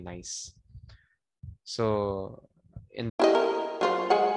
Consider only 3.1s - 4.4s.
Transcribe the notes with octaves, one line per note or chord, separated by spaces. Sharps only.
E4 G4 D#5
A#4
F#3 F4 C5
G#3 G#4 F#5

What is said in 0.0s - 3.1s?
nice. So, in